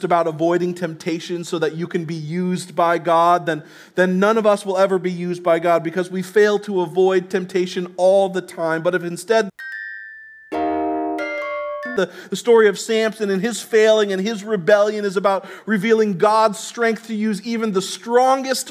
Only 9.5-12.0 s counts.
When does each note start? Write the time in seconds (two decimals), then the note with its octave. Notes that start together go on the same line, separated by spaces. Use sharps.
9.59 G6 A#6
9.72 A6
10.52 D#4 G4 A#4 D#5 F5 A#5
11.19 D5 F6 B6 C7
11.38 D5 C#6
11.83 B3 A6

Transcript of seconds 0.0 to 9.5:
about avoiding temptation so that you can be used by God, then, then none of us will ever be used by God because we fail to avoid temptation all the time. But if instead